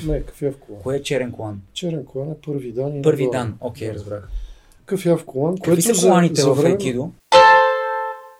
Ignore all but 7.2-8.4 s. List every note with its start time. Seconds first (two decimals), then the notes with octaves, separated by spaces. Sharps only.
7.32 A4 C5 A5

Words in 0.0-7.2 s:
Не, кафяв колан. Кое е черен колан? Черен колан е първи дан. и Първи дан, окей, разбрах. Кафяв колан, Какви са коланите в Айкидо?